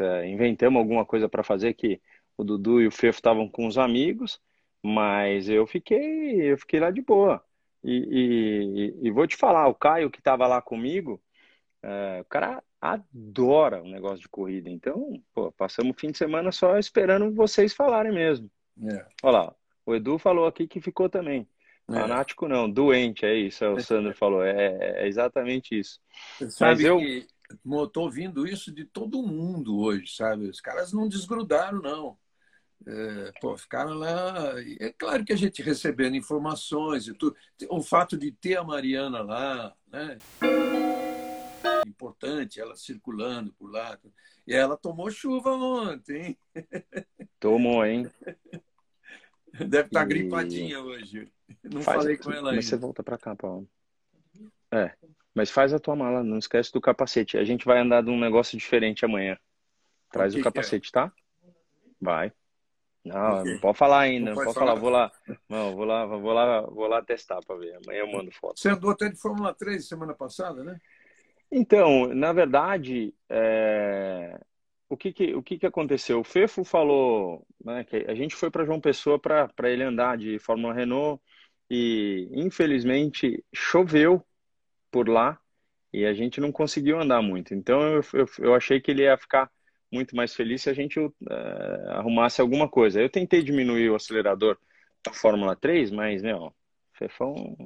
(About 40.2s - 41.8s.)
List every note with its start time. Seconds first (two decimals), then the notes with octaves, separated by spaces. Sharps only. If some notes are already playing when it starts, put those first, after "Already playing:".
40.42 B3 C4 D#4 B4 C5
40.74 F#5
41.64 F4 D#5 F5 D#6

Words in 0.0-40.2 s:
é, inventamos alguma coisa para fazer que o Dudu e o Fefo estavam com os amigos, mas eu fiquei, eu fiquei lá de boa. E, e, e vou te falar, o Caio que estava lá comigo, é, o cara adora o um negócio de corrida. Então, pô, passamos o fim de semana só esperando vocês falarem mesmo. É. Olha lá, o Edu falou aqui que ficou também. É. Fanático não, doente, é isso, é o Sandro falou, é, é exatamente isso. Sabe Mas eu estou ouvindo isso de todo mundo hoje, sabe? Os caras não desgrudaram, não. É, pô, ficaram lá. É claro que a gente recebendo informações e tudo. O fato de ter a Mariana lá, né?